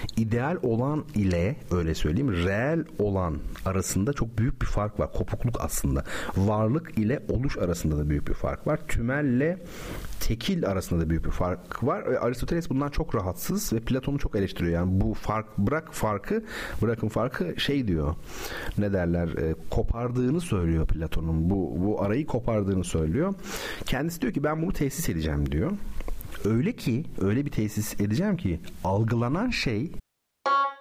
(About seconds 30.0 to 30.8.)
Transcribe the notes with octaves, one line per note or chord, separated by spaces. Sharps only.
C#4